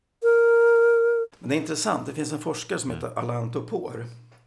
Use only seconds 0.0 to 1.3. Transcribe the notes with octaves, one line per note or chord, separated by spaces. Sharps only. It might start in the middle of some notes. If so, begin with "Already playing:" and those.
A#4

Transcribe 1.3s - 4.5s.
Men det är intressant. Det finns en forskare som heter Alain Topor.